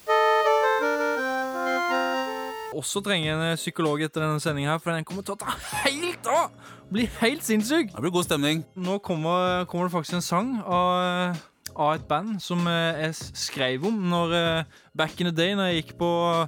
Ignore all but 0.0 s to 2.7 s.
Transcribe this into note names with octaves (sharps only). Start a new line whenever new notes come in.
A4 D#5
A4 D5
C5
D4 A#4
A#4
C4 G5
F4
C6
C4 A#5
A4